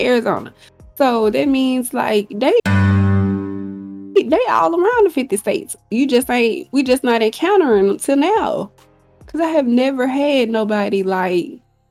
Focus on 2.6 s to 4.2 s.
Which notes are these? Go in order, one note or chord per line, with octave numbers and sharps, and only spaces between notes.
G2